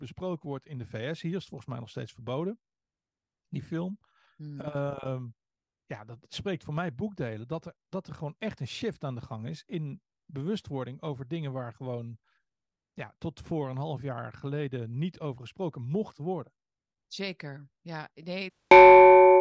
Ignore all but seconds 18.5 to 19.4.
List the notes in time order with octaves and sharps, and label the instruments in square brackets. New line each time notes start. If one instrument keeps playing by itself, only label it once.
[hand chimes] F#4 C#5 A5 C#7 D7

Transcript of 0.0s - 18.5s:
besproken wordt in de VS, hier is het volgens mij nog steeds verboden, die film. Hmm. Ehm, ja, dat spreekt voor mij boekdelen. Dat er, dat er gewoon echt een shift aan de gang is in bewustwording over dingen waar gewoon ja, tot voor een half jaar geleden niet over gesproken mocht worden. Zeker, ja. Nee,